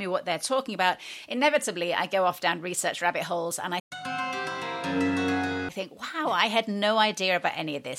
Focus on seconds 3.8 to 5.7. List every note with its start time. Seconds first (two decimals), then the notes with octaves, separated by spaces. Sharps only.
3.92 F#5
4.05 C4
4.18 C5
4.33 G4
4.47 E4
4.61 A#3
4.84 F#2
5.00 E5
5.17 F#4
5.28 G#4
5.43 F#4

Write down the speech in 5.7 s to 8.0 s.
think, wow, I had no idea about any of this.